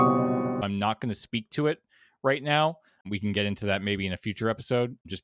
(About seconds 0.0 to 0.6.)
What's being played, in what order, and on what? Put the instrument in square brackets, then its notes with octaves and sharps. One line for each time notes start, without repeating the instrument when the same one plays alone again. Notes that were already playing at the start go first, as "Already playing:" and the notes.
Already playing: [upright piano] B2 G3 C4 C#6 D#6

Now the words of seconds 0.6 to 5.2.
I'm not going to speak to it right now. We can get into that maybe in a future episode just